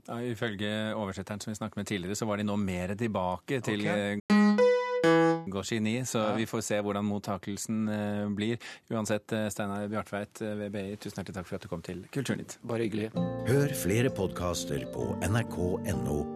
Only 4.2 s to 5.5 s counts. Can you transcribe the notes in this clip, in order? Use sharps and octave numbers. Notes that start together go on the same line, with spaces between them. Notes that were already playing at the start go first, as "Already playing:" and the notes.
G#3
B4
E3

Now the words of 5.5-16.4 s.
Goscini, så ja. vi får se hvordan mottakelsen blir. Uansett, Steinar Bjarte Hartveit ved BI, tusen hjertelig takk for at du kom til Kulturnytt. Bare hyggelig. Hør flere podkaster på nrk.no